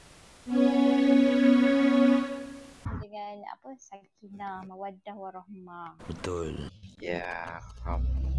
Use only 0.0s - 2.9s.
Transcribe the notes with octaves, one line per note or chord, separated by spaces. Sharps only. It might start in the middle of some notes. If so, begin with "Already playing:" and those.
B3 C#4 C#5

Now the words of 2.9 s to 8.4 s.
dengan apa sakinah, mawaddah warahmah. betul Ya, faham.